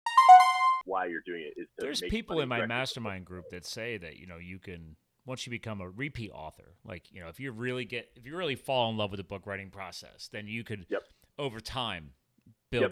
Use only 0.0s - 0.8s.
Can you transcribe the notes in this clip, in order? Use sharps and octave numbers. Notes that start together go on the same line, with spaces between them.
A#5
C6
F#5
C6